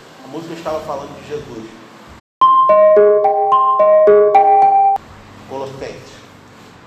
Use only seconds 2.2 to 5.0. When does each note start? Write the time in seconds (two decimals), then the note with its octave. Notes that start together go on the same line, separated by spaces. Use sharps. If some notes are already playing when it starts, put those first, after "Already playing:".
2.41 C6
2.69 D#5
2.97 G#4
3.24 G5
3.52 C6
3.79 D#5
4.07 G#4
4.35 G5
4.62 G5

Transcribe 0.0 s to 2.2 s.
A música estava falando de Jesus.